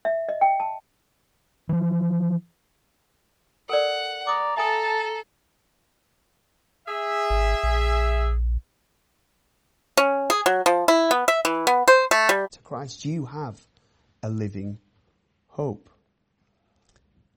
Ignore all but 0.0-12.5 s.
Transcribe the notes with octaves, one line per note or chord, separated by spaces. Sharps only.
E5
D#5
G5
A5
E3 F3
A4 A#4 D5 F#5
D5 A#5 D6 D#6
A4 E5 G#5 A5 D#6
G#4 E5
G#1
A#1
C#4
G#4
F#3
F3
E4
B3
E5
E3
B3
C5
A3
G3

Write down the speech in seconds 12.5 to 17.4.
to Christ. You have a living hope.